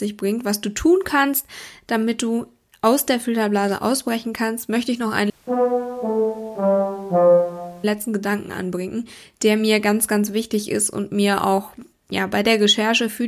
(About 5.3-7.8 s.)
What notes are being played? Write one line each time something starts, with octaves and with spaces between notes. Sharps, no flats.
B3
A3
G3
F3